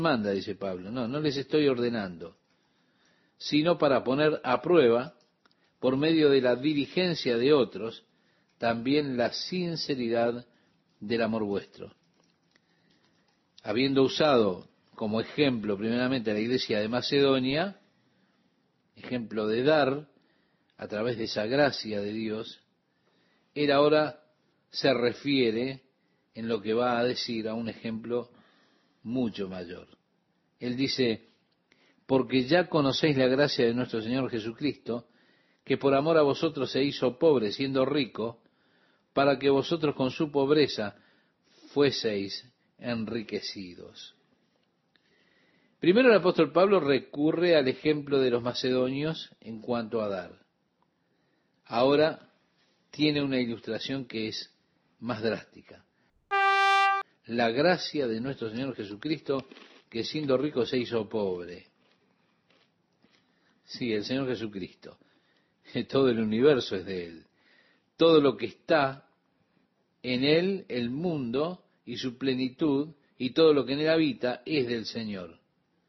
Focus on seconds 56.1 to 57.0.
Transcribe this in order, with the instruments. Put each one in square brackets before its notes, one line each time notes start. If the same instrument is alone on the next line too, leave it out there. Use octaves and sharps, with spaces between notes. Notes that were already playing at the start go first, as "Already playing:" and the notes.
[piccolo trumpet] G4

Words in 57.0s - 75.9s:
La gracia de nuestro Señor Jesucristo que siendo rico se hizo pobre. Sí, el Señor Jesucristo. Todo el universo es de Él. Todo lo que está en Él, el mundo y su plenitud, y todo lo que en Él habita, es del Señor.